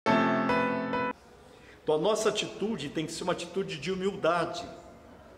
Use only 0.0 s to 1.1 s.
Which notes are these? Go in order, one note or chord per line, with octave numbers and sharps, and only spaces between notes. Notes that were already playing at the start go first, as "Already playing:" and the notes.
C3 F3 A3 C#4 A4
B4
B4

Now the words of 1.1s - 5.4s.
Então a nossa atitude tem que ser uma atitude de humildade.